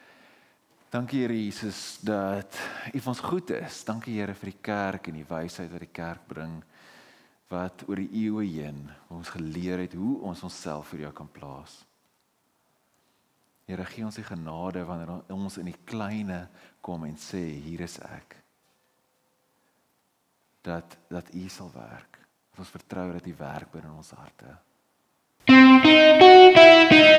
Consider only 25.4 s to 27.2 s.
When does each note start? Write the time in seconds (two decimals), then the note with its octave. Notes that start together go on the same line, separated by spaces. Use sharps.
25.49 C4
25.85 D#4
26.21 F#4
26.56 E4
26.92 D#4